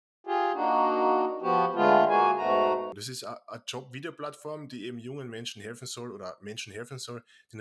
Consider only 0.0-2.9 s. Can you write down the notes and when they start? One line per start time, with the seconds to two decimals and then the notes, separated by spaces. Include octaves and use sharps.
0.27 F4 G4 G#4
0.55 A#3 D4 D#4 F#4
1.42 F3 B3 F#4 G4
1.75 D3 G#3 A3 B3 F4
2.09 A#3 F#4 G#4 G#5
2.37 G#2 B2 A3 F#4 A#5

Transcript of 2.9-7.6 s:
Das ist eine Job-Video-Plattform, die eben jungen Menschen helfen soll oder Menschen helfen soll, den